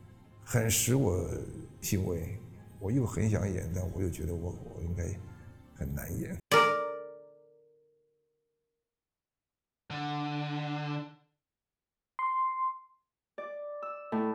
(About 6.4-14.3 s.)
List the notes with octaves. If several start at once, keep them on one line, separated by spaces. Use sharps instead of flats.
A#4 D5
D3
C6
D5
E6
A2